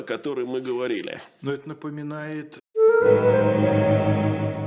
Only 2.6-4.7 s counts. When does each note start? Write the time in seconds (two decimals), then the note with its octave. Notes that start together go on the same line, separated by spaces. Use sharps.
2.76 A4
2.89 A#4
3.02 A1 G#2 D#3 F#3 B4
3.22 B4
3.32 C5
3.61 C#5